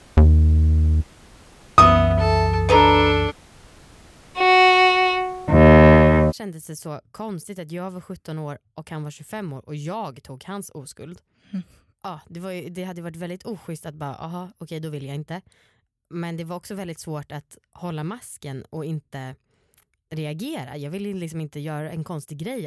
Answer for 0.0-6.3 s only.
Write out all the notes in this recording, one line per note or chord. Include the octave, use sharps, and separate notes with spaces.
D#2
C2 F#2 E3 B3 F#4 E5 D#6
A4 A5
B2 D4 A4 B4 A#5
F#4
D#2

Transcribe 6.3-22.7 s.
kändes det så konstigt att jag var 17 år och han var 25 år och jag tog hans oskuld. Ja, det, var ju, det hade varit väldigt oschysst att bara, aha okej då vill jag inte. Men det var också väldigt svårt att hålla masken och inte reagera. Jag ville liksom inte göra en konstig grej